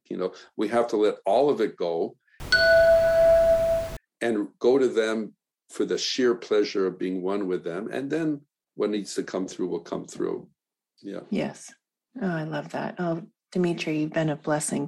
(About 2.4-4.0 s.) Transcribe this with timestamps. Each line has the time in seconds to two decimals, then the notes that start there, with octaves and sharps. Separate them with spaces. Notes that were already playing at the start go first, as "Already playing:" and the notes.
2.52 E5 F#6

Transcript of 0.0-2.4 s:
You know, we have to let all of it go